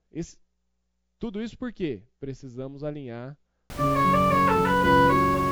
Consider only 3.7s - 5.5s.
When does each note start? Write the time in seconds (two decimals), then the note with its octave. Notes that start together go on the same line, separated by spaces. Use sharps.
3.79 C#3 D5
3.96 C#5
4.05 F#2
4.13 D5
4.30 F#2 C#5
4.48 A4
4.56 F#2
4.66 B4
4.83 C#2 B4
5.09 F#3 C#5
5.36 C#5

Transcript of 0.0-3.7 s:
Esse, tudo isso por quê? Precisamos alinhar